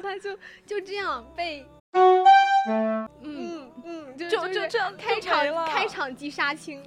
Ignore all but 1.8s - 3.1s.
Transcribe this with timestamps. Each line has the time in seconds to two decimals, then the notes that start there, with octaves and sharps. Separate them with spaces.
1.94 F#4
2.24 G5
2.66 A3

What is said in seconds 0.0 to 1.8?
他就就这样被。